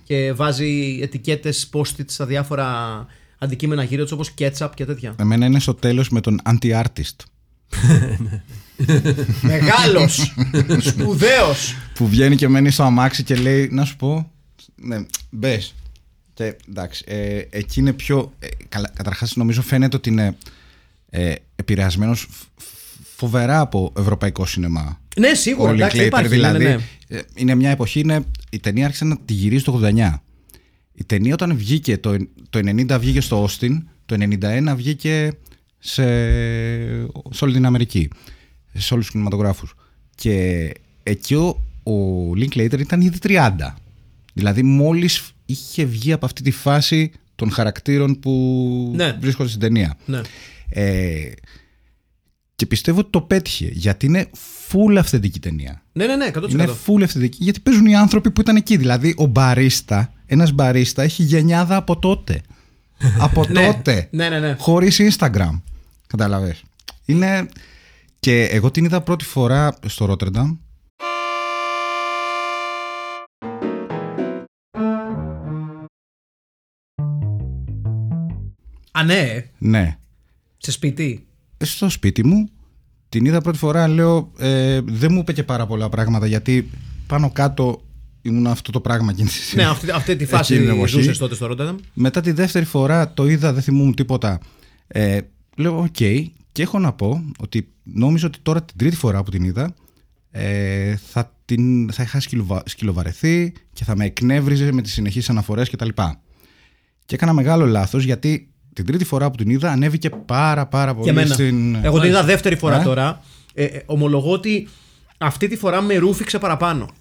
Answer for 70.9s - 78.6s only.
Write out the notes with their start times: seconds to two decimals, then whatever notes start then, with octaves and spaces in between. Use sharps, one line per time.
71.01 F4 D5
73.42 A2 A#3
73.62 F#3 A3 A#3 C#4 D#4
73.90 A#2 D#3 E3 G#3 A#3
74.18 F#3 B3 C4 E4
74.76 A3
75.14 D#2
75.43 D#3
76.99 D3
77.22 G#2
77.40 C2
77.67 G#1
77.85 A2
78.11 E3
78.30 G1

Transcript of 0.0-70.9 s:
και βάζει ετικέτες post-it στα διάφορα αντικείμενα γύρω τους όπως ketchup και τέτοια. Εμένα είναι στο τέλος με τον anti-artist. Μεγάλος! Σπουδαίος! Που βγαίνει και μένει στο αμάξι και λέει, να σου πω. Ναι, μπες. Και εντάξει, ε, εκεί είναι πιο. Ε, καλά, καταρχάς νομίζω φαίνεται ότι είναι ε, επηρεασμένος φοβερά από ευρωπαϊκό σινεμά. Ναι, σίγουρα. Ο εντάξει, Linklater, υπάρχει, δηλαδή. ναι, ναι, ναι. ε, Είναι μια εποχή, είναι, η ταινία άρχισε να τη γυρίζει το 89. Η ταινία όταν βγήκε, το, το 90 βγήκε στο Austin, το 91 βγήκε σε, σε όλη την Αμερική, σε όλους τους κινηματογράφους. Και εκεί ο, ο Linklater ήταν ήδη 30. Δηλαδή μόλις είχε βγει από αυτή τη φάση των χαρακτήρων που Ναι. βρίσκονται στην ταινία. Ναι. Ε, και πιστεύω ότι το πέτυχε γιατί είναι full αυθεντική ταινία. Ναι, ναι, ναι, 100%. Είναι full αυθεντική γιατί παίζουν οι άνθρωποι που ήταν εκεί. Δηλαδή ο μπαρίστα, ένας μπαρίστα έχει γενιάδα από τότε. από Ναι. τότε. Ναι, ναι, ναι. Χωρίς Instagram. Κατάλαβες. Είναι... Και εγώ την είδα πρώτη φορά στο Rotterdam.